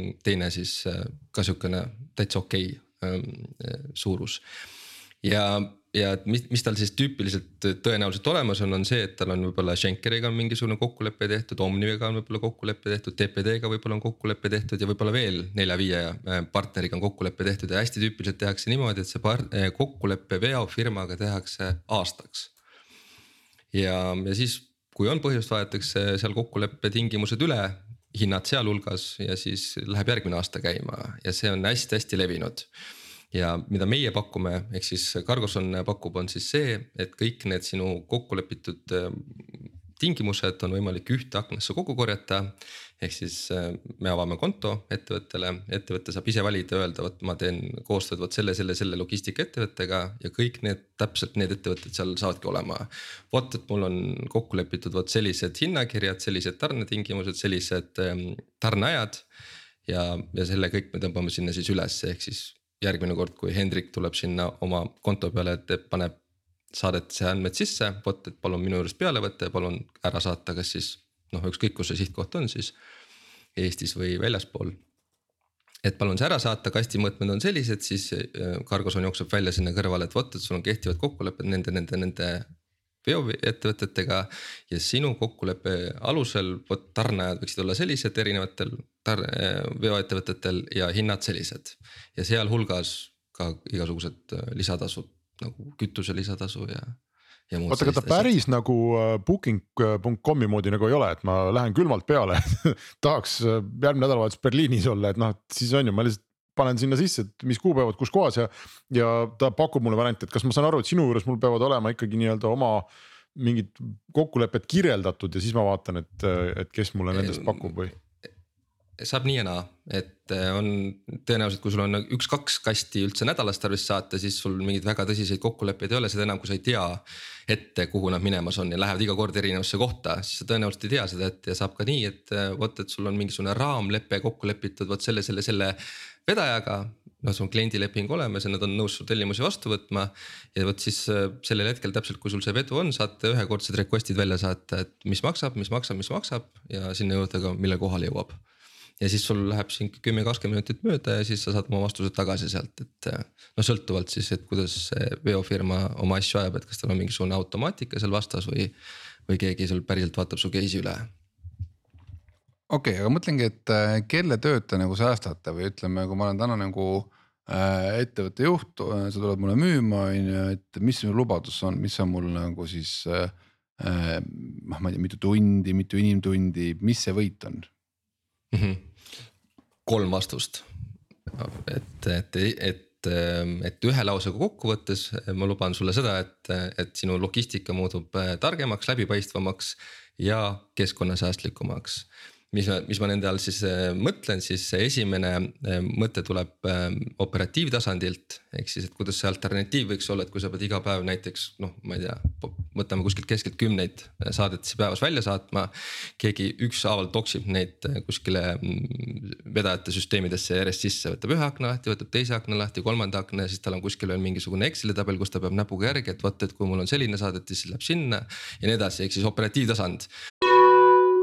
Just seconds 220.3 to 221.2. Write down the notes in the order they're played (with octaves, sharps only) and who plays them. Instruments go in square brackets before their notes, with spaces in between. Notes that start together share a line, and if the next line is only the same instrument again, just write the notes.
[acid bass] F#4 [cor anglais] B4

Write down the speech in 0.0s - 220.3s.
teine siis äh, ka sihukene täitsa okei okay, ähm, äh, suurus. ja ja et mis, mis tal siis tüüpiliselt tõenäoliselt olemas on, on see, et tal on võib-olla Schenkeriga on mingisugune kokkulepe tehtud, Omniviga on võib-olla kokkulepe tehtud, TPD-ga võib-olla on kokkulepe tehtud ja võib-olla veel nelja-viie äh, partneriga on kokkulepe tehtud ja hästi tüüpiliselt tehakse niimoodi, et see part-, äh, kokkulepe veofirmaga tehakse aastaks. ja, ja siis, kui on põhjust, vaadatakse seal kokkuleppe tingimused üle, hinnad sealhulgas ja siis läheb järgmine aasta käima ja see on hästi-hästi levinud ja mida meie pakume, ehk siis Cargoson pakub, on siis see, et kõik need sinu kokku lepitud tingimused on võimalik ühte aknasse kokku korjata. ehk siis äh, me avame konto ettevõttele, ettevõte saab ise valida, öelda, vot ma teen koostööd vot selle, selle, selle logistikaettevõttega ja kõik need, täpselt need ettevõtted seal saavadki olema. vot, et mul on kokku lepitud vot sellised hinnakirjad, sellised tarnetingimused, sellised ähm, tarneajad. ja, ja selle kõik me tõmbame sinna siis üles, ehk siis järgmine kord, kui Hendrik tuleb sinna oma konto peale, et paneb saadeti andmed sisse, vot, et palun minu juurest peale võtta ja palun ära saata, kas siis noh, ükskõik kus see sihtkoht on siis. Eestis või väljaspool. et palun see ära saata, kasti mõõtmed on sellised, siis äh, Cargoson jookseb välja sinna kõrvale, et vot, et sul on kehtivad kokkulepped nende, nende, nende veoettevõtetega ja sinu kokkuleppe alusel, vot tarneajad võiksid olla sellised erinevatel tar-, äh, veoettevõtetel ja hinnad sellised. ja sealhulgas ka igasugused äh, lisatasud nagu kütuse lisatasu ja. oota, aga ta päris asjad. nagu äh, booking.com'i moodi nagu ei ole, et ma lähen külmalt peale tahaks äh, järgmine nädalavahetus Berliinis olla, et noh, siis on ju, ma lihtsalt panen sinna sisse, et mis kuupäevad, kus kohas ja. ja ta pakub mulle varianti, et kas ma saan aru, et sinu juures mul peavad olema ikkagi nii-öelda oma mingid kokkulepped kirjeldatud ja siis ma vaatan, et, et kes mulle nendest pakub või? Saab nii ja naa, et äh, on tõenäoliselt, kui sul on üks-kaks kasti üldse nädalas tarvis saata, siis sul mingeid väga tõsiseid kokkuleppeid ei ole, seda enam, kui sa ei tea. ette, kuhu nad minemas on ja lähevad iga kord erinevasse kohta, siis sa tõenäoliselt ei tea seda ette ja saab ka nii, et äh, vot, et sul on mingisugune raamlepe kokku lepitud vot selle, selle, selle vedajaga. noh, sul on kliendileping olemas ja nad on nõus su tellimusi vastu võtma. ja vot siis äh, sellel hetkel täpselt, kui sul see vedu on, saate ühekordsed request'id välja saata, et mis maksab, mis maksab, mis maksab ja sinna juurde ka, mille kohale jõuab ja siis sul läheb siin kümme, kakskümmend minutit mööda ja siis sa saad oma vastused tagasi sealt, et. no sõltuvalt siis, et kuidas see veofirma oma asju ajab, et kas tal on mingisugune automaatika seal vastas või, või keegi sul päriselt vaatab su case'i üle. okei okay,, aga mõtlengi, et äh, kelle tööd te nagu säästate või ütleme, kui ma olen täna nagu äh, ettevõtte juht, äh, sa tuled mulle müüma, on ju, et mis sinu lubadus on, mis on mul nagu siis äh,. noh, ma ei tea, mitu tundi, mitu inimtundi, mis see võit on mm. -hmm. kolm vastust, et, et, et et ühe lausega kokkuvõttes ma luban sulle seda, et, et sinu logistika muutub targemaks, läbipaistvamaks ja keskkonnasäästlikumaks mis mis ma nende all siis äh, mõtlen, siis esimene äh, mõte tuleb ähm, operatiivtasandilt. ehk siis, et kuidas see alternatiiv võiks olla, et kui sa pead iga päev näiteks noh, ma ei tea, võtame kuskilt keskelt kümneid äh, saadetisi päevas välja saatma. keegi ükshaaval toksib neid kuskile mm, vedajate süsteemidesse järjest sisse, võtab ühe akna lahti, võtab teise akna lahti, kolmanda akna ja siis tal on kuskil veel mingisugune Exceli tabel, kus ta peab näpuga järgi, et vot, et kui mul on selline saadetis, siis läheb sinna. ja nii edasi, ehk siis operatiivtasand